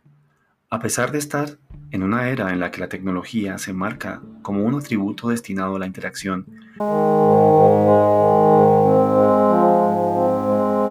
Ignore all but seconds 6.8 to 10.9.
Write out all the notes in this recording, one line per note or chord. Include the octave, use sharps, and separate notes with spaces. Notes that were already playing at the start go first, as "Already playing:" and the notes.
Already playing: G#3
D#3
G#2
G#2
G#3
D#3
G#2
C4
G#3
F3
G#2
C4
G#3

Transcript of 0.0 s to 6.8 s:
A pesar de estar en una era en la que la tecnología se marca como un atributo destinado a la interacción